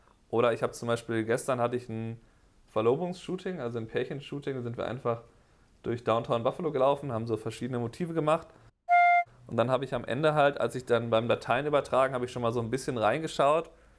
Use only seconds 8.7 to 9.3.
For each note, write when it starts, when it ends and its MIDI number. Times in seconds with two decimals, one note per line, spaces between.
8.89 9.19 77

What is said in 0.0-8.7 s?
oder ich habe zum Beispiel, gestern hatte ich ein Verlobungsshooting, also ein Pärchenshooting, da sind wir einfach durch Downtown Buffalo gelaufen, haben so verschiedene Motive gemacht